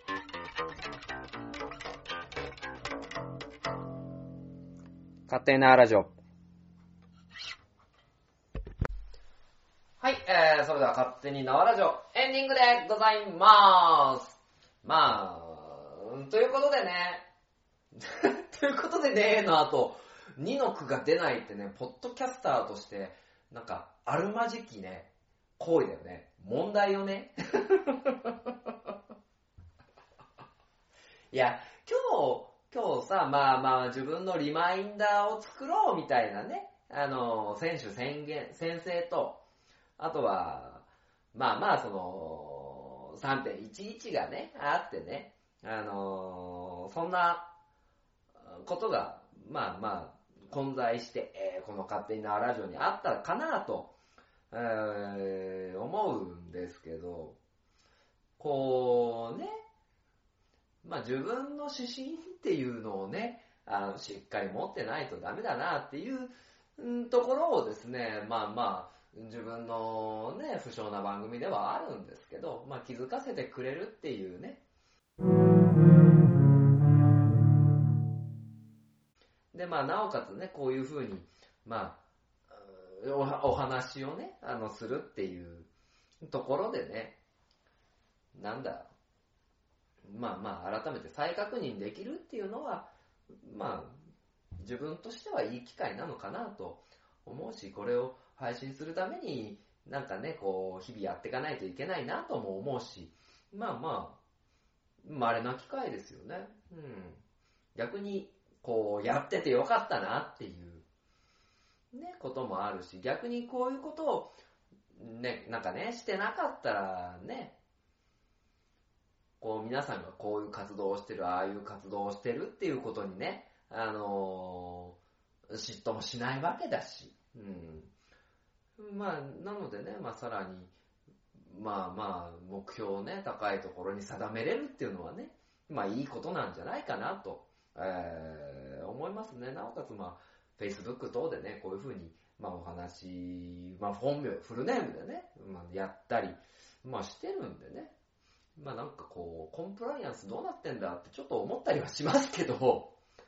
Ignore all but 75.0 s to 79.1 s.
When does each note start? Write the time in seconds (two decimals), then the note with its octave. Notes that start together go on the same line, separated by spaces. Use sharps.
75.23 A2 E3 F#3
75.76 A#2 D#3 F3
76.30 A2 C#3
76.82 A2 D3
77.34 A2 D3